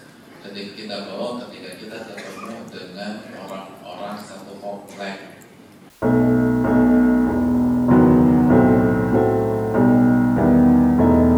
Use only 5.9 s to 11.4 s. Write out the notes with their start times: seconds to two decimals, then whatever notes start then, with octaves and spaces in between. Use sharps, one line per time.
6.02 B1 B2 A3
6.64 B1 B2 A3
7.26 E1 E2 B2
7.88 F#1 E2 D#3 F#3 B3
8.50 B1 A2 F#3 A3 C4
9.12 A2 F#3 A3 C4
9.74 B1 B2 G3
10.36 E2 D#3 G3 B3 E4
10.98 E1 E2 B2 A3 D#4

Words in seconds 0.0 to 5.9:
ketika kita bawa ketika kita ketemu dengan orang-orang satu komplek.